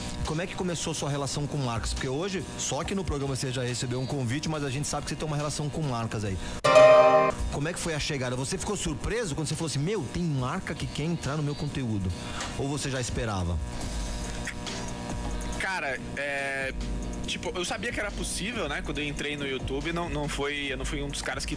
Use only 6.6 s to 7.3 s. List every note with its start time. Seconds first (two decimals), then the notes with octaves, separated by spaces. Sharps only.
6.64 D#3 G3 C4 D5
6.75 D#5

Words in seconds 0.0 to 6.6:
Como é que começou sua relação com marcas? Porque hoje, só que no programa você já recebeu um convite, mas a gente sabe que você tem uma relação com marcas aí.